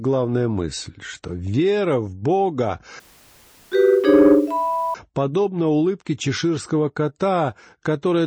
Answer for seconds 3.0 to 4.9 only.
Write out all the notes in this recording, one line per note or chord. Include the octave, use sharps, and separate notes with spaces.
F#4 G4 B4
D4 D#4 G4 G#4 C5 C#5
E5 B5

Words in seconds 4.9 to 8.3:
подобна улыбке чеширского кота, которая